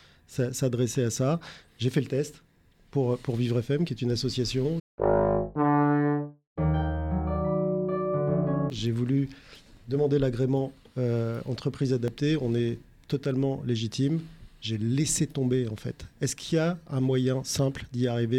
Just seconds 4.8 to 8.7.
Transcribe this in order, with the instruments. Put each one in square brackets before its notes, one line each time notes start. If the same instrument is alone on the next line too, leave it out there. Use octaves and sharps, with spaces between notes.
[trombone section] G#1
D3
[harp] D#2
G5
F#3
D5
B5
D5
D3
F1
C#4